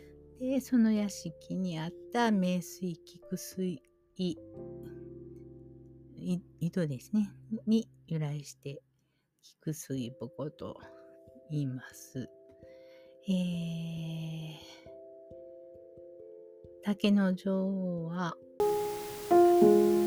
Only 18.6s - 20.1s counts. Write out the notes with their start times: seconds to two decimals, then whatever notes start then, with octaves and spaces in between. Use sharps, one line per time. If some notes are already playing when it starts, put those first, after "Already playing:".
Already playing: G#4
19.31 F4
19.62 G#3